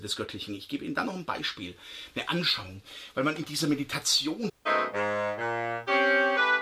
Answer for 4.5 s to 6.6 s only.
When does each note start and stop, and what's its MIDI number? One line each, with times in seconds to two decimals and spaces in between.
4.66 4.85 42
4.66 4.85 47
4.66 4.85 56
4.66 4.85 57
4.66 4.85 60
4.66 4.85 63
4.93 5.32 44
5.38 5.77 46
5.88 6.35 60
5.88 6.35 61
5.88 6.35 67
6.37 6.58 57
6.37 6.58 61
6.37 6.58 67
6.37 6.58 71